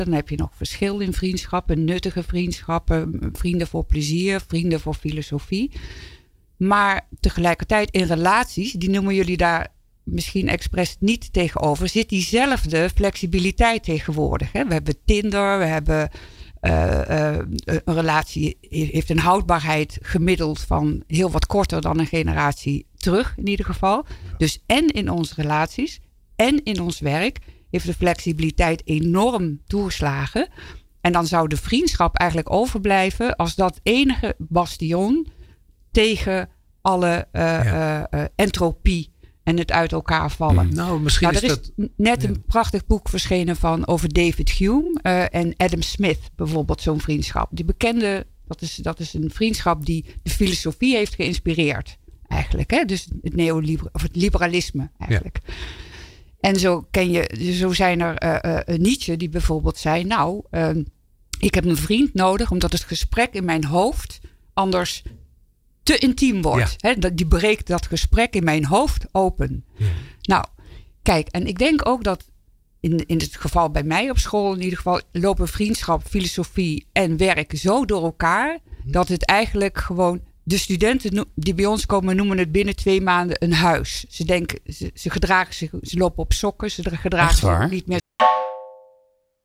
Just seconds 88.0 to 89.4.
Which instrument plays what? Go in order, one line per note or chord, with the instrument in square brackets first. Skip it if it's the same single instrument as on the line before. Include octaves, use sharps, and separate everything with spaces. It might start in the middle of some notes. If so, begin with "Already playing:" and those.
[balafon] C5 D#5 F#5 A5 C#6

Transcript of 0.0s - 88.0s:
Dan heb je nog verschil in vriendschappen, nuttige vriendschappen, vrienden voor plezier, vrienden voor filosofie. Maar tegelijkertijd in relaties, die noemen jullie daar misschien expres niet tegenover, zit diezelfde flexibiliteit tegenwoordig. Hè? We hebben Tinder, we hebben eh, eh, een relatie heeft een houdbaarheid gemiddeld van heel wat korter dan een generatie terug in ieder geval. Dus en in onze relaties en in ons werk heeft de flexibiliteit enorm toegeslagen. En dan zou de vriendschap eigenlijk overblijven als dat enige bastion tegen alle eh, Ja. entropie en het uit elkaar vallen. Nou, misschien Nou, is er dat... is net ja. een prachtig boek verschenen van over David Hume eh, en Adam Smith, bijvoorbeeld zo'n vriendschap. Die bekende, dat is, dat is een vriendschap die de filosofie heeft geïnspireerd, eigenlijk. Hè? Dus het, neoliber of het liberalisme, eigenlijk. En zo, ken je, zo zijn er eh, eh, Nietzsche die bijvoorbeeld zei, nou, ehm, ik heb een vriend nodig omdat het gesprek in mijn hoofd anders te intiem wordt. Hè, dat- die breekt dat gesprek in mijn hoofd open. Nou, kijk, en ik denk ook dat in, in het geval bij mij op school in ieder geval lopen vriendschap, filosofie en werk zo door elkaar dat het eigenlijk gewoon de studenten die bij ons komen noemen het binnen twee maanden een huis. Ze denken, ze, ze gedragen zich, ze lopen op sokken, ze gedragen zich niet meer